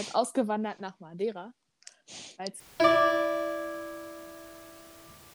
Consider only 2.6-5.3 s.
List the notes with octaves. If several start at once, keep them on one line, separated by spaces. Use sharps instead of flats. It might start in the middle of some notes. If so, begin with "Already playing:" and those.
E4 D5